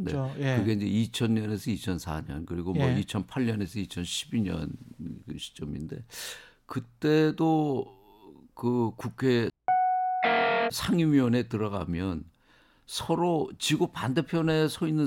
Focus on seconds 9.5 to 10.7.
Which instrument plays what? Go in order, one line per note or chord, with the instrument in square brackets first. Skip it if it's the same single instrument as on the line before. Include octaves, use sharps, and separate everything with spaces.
[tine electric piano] F#5
[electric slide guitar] A#4 E5 F5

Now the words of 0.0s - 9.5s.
네. 예. 그게 이제 2000년에서 2004년 그리고 뭐 예. 2008년에서 2012년 그 시점인데 그때도 그 국회